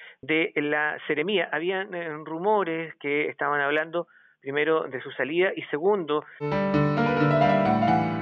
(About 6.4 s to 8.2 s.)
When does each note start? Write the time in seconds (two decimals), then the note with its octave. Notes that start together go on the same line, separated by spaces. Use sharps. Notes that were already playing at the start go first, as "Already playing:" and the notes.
Already playing: D3 A4
6.52 G3
6.74 D3
6.97 A#3 A#4
7.06 B4
7.17 D3 A#4
7.31 E5
7.41 G3 F5
7.49 E5
7.65 A2 F#5
7.82 F5
7.87 E3 F#5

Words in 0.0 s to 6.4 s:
de la Ceremía. Habían eh, rumores que estaban hablando primero de su salida y segundo,